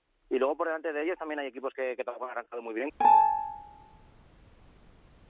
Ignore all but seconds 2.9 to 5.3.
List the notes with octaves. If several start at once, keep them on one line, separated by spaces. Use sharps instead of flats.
G#5 A5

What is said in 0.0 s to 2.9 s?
Y luego por delante de ellos también hay equipos que, que han arrancado muy bien,